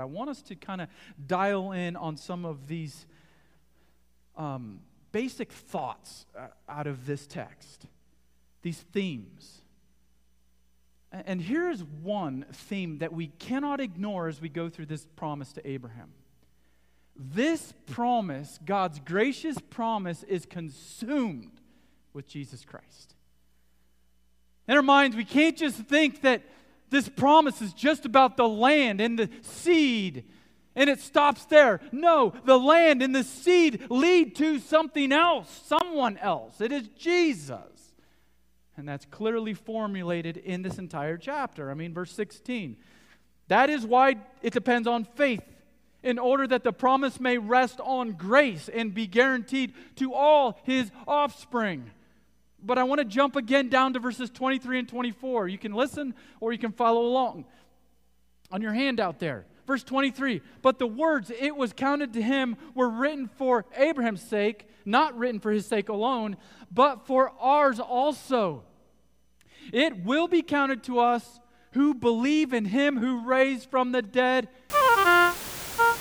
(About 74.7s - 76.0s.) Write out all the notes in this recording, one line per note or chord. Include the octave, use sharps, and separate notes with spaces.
D5
C5
A#4
G4
F4
A#4